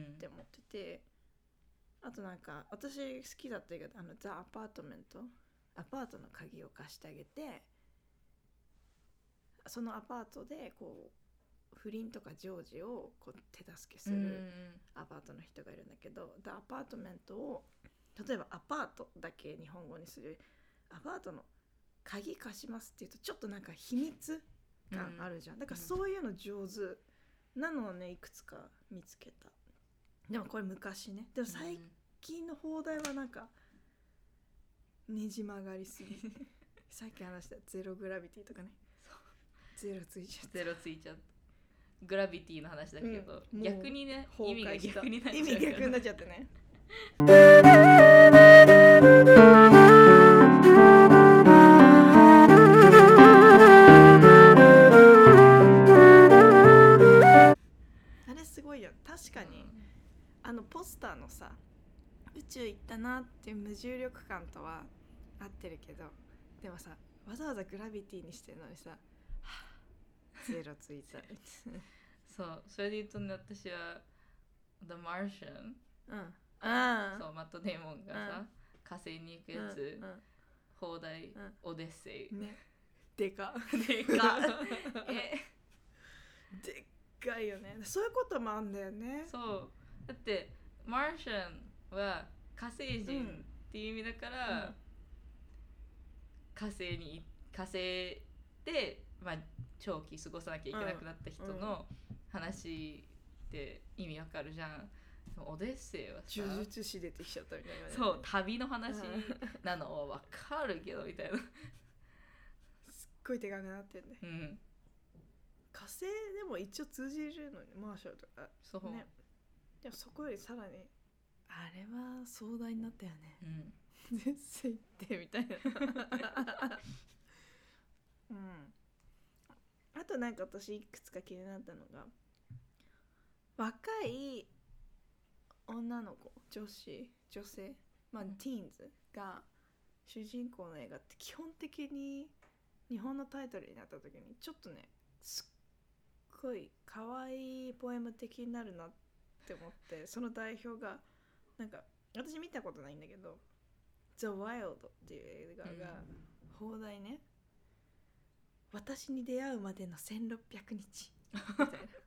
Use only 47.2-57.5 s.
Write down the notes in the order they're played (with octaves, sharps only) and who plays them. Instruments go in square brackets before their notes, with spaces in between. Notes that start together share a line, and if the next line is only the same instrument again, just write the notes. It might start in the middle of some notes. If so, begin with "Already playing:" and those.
Already playing: [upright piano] D3
[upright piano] G3 [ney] D5
[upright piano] D3 [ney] F#5
[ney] D#5
F#5
[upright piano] D4 [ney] D#5
[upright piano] D3 [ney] D#5
[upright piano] G3 [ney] D#5
[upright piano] D3 [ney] C5
[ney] C5
[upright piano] A3 [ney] A#4
[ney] A4
[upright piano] D3 [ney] G4
[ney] A4
[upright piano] F#3
C4
[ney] F#4
[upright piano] A3 [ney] G4
[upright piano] D3 [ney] G4
[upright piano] F#3 [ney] D#4
[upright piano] C4 [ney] D4
[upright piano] A3 [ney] D#4
[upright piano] D#3 [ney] G4
[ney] A4
G4
A4
[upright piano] F#3 [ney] G4
[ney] A4
G4
A4
[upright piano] C4 [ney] G4
[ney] A4
G4
A4
[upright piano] A3 [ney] G4
[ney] A4
G4
[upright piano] D#3
[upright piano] F#3 [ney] A4
[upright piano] C4 [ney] C5
[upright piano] A#3 [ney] A#4
[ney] A4
[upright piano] C3
[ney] F#4
G4
[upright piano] G3
[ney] G4
[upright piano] D4 [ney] F#4
[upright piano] A#3 [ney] G4
[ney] A4
G4
[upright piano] C3 [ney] A4
[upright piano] G3 [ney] A#4
[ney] F#5
[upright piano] D4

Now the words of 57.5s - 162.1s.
あれすごいよ。確かに、あのポスターのさ宇宙行ったなっていう無重力感とは合ってるけどでもさわざわざグラビティにしてるのにさゼロついたそうそれで言うとね私は「The Martian うん。あ」そうマット・デーモンがさ、うん火星に行くやつ、うん放題、うん。オデッセイ。うんね。でか。でか。え。でっかいよね。そういうこともあんだよね。そう。だってマーシャンは火星人っていう意味だから、うん。火星に火星で、まあ、長期過ごさなきゃいけなくなった人の話って意味わかるじゃん。でもオデッセイはさ呪術師出てきちゃったみたいな。ねそう旅の話なのはわかるけどみたいな。すっごいでかくなってんね。うん、火星でも一応通じるのにマーシャルとか。そう、ね。でもそこよりさらにあれは壮大になったよね。うん、絶世行ってみたいな。うん。あとなんか私いくつか気になったのが若い女の子女子女性まあうん。ティーンズが主人公の映画って基本的に日本のタイトルになった時にちょっとねすっごい可愛いポエム的になるなって思ってその代表がなんか私見たことないんだけど「The Wild」っていう映画が 放題ね「私に出会うまでの1600日」 みたいな